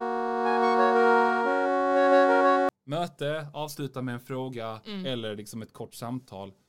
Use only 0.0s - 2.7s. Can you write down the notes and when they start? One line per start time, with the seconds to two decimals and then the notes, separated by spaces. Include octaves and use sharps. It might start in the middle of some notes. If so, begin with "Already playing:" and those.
Already playing: A#3 F#4
0.45 G#5
0.62 C#6
0.78 C#5
0.95 A#4
1.45 C#4 F#4
1.95 C#5
2.12 C#5
2.28 A#4
2.44 C#5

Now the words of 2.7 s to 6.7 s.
möte, avsluta med en fråga Mm. eller liksom ett kort samtal.